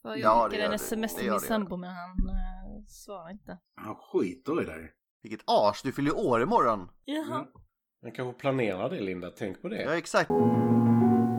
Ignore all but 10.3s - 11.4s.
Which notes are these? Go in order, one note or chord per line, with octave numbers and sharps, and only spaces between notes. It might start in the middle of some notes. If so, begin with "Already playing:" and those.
Already playing: E2 G#4
A#2
A#2
A#2
A#2
A#2 F#4
A#2